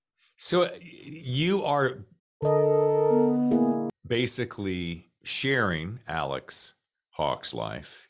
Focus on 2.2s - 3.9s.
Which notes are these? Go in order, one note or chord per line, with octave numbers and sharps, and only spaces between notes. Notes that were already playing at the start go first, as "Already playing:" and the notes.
D3 A4 A#4 D#5
B3
A#3 E4 G#4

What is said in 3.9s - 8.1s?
basically sharing Alex Hawke's life.